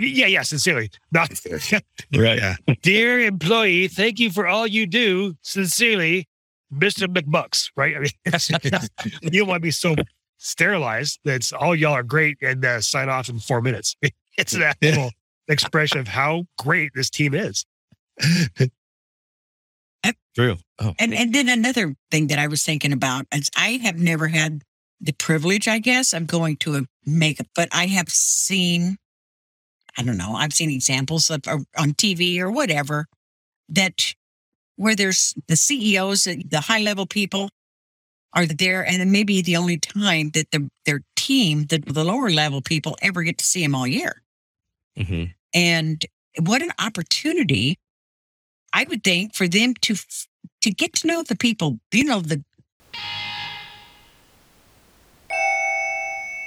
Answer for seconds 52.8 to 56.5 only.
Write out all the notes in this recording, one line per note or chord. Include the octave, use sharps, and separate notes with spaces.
G#4 A#4
E5 F#5 G5 C#7 E7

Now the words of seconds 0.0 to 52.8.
Yeah. Yeah. Sincerely. Not Right. Yeah. dear employee, thank you for all you do. Sincerely, Mr. McBucks, right? I mean, you don't want to be so sterilized that it's all y'all are great and uh, sign off in four minutes. It's an actual expression of how great this team is. True. Oh, And and then another thing that I was thinking about is I have never had the privilege, I guess, of going to a makeup, but I have seen, I don't know, I've seen examples of or on TV or whatever that where there's the CEOs, the high level people are there, and it may be the only time that the their team, the, the lower level people, ever get to see them all year. mhm. And what an opportunity I would think for them to to get to know the people. You know, the,